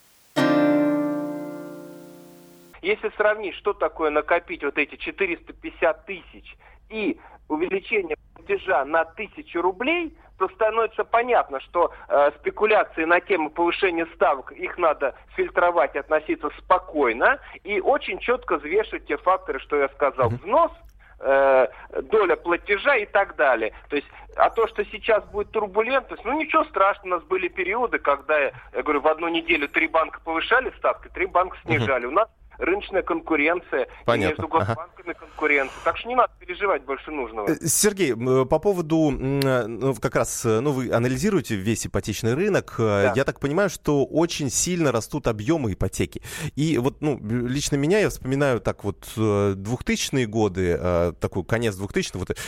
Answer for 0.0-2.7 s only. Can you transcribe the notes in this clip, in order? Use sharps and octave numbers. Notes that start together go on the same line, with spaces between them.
D3 F3 C4 D4 D#4 F4